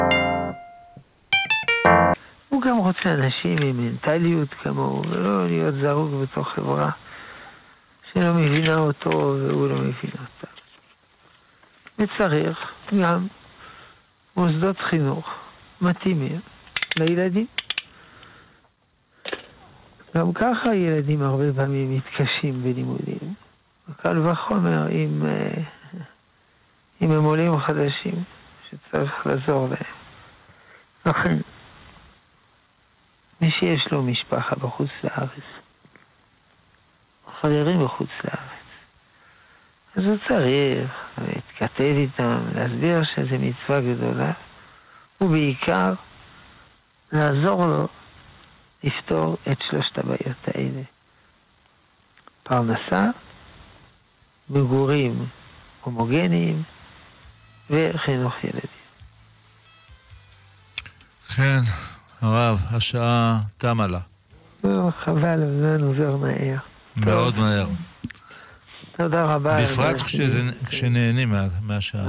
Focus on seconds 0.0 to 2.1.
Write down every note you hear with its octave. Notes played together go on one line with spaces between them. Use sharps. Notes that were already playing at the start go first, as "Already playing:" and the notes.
Already playing: F2 D3 G3 C4
F5
G5
A5
A#4
F2 E3 A3 C4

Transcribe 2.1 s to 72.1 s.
הוא גם רוצה אנשים עם מנטליות כמוהו, ולא להיות זרוק בתוך חברה שלא מבינה אותו והוא לא מבין אותה. וצריך גם מוסדות חינוך מתאימים לילדים. גם ככה ילדים הרבה פעמים מתקשים בלימודים. קל וחומר אם, אה, אם הם עולים חדשים, שצריך לעזור להם. לכן, מי שיש לו משפחה בחוץ לארץ, חברים בחוץ לארץ, אז הוא צריך להתכתב איתם, להסביר שזו מצווה גדולה, ובעיקר לעזור לו לפתור את שלושת הבעיות האלה. פרנסה, מגורים הומוגניים וחינוך ילדים. כן, הרב, השעה תמה לה. לא, חבל, הזמן עובר מהר. מאוד מהר. תודה רבה. בפרט כשנהנים מהשעה.